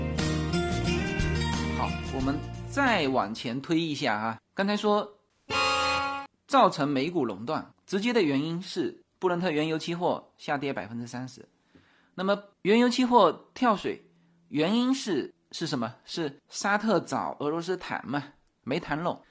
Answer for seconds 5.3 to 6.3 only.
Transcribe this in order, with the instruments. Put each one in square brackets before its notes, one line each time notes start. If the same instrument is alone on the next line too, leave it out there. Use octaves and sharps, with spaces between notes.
[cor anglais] C#4 [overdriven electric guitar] A4 C5 [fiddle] D#6 F6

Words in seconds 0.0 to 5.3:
好，我们。再往前推一下啊，刚才说